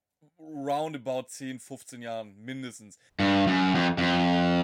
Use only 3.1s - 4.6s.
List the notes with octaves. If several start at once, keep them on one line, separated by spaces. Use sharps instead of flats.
G2
F#2
F2
F2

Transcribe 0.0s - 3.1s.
roundabout 10, 15 Jahren mindestens.